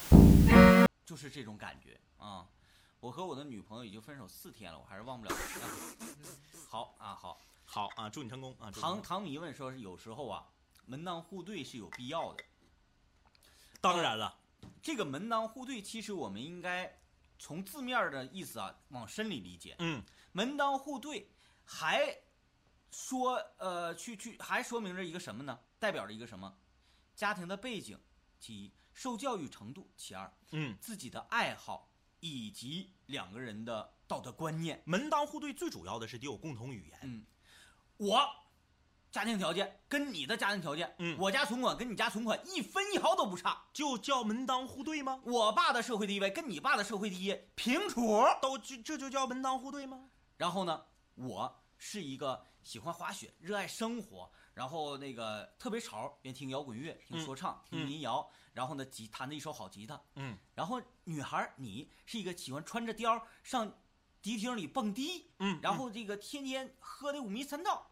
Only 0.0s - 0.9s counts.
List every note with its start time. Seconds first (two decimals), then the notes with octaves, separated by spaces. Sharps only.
0.12 D1 A1 G2
0.48 F#3 A#3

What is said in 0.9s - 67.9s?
就是这种感觉啊。我和我的女朋友已经分手四天了，我还是忘不了。啊好啊，好。好啊，祝你成功啊！唐唐迷问说，是有时候啊，门当户对是有必要的。当然了，这个门当户对，其实我们应该从字面的意思啊往深里理解。嗯门当户对，还说呃，去去还说明着一个什么呢？代表着一个什么？家庭的背景，其一；受教育程度，其二；嗯，自己的爱好，以及两个人的道德观念。门当户对最主要的是得有共同语言。嗯，我家庭条件跟你的家庭条件，嗯我家存款跟你家存款一分一毫都不差。就叫门当户对吗？我爸的社会地位跟你爸的社会地位平处。都就这就叫门当户对吗？然后呢，我是一个喜欢滑雪、热爱生活，然后那个特别潮，愿听摇滚乐、听说唱、听民谣，然后呢，吉弹的一手好吉他。嗯然后女孩，你是一个喜欢穿着貂上迪厅里蹦迪，嗯然后这个天天喝的五迷三道。